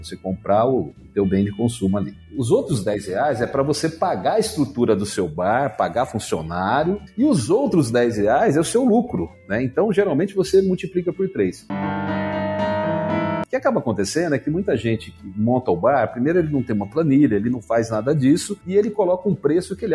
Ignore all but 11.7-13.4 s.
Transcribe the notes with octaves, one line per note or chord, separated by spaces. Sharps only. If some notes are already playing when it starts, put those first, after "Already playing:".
Already playing: G2 D3 D4
D#3
G2 D#4
G2 D#4
G#2 D#4
E3 D#4
G#2 E4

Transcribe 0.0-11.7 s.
Você comprar o teu bem de consumo ali. Os outros 10 reais é para você pagar a estrutura do seu bar, pagar funcionário, e os outros 10 reais é o seu lucro, né? Então, geralmente, você multiplica por 3.